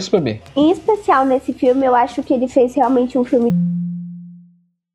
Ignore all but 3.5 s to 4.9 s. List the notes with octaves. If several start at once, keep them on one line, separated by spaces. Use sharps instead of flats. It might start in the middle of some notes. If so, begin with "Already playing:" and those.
Already playing: F3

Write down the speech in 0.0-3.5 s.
isso, Babi? Em especial nesse filme, eu acho que ele fez realmente um filme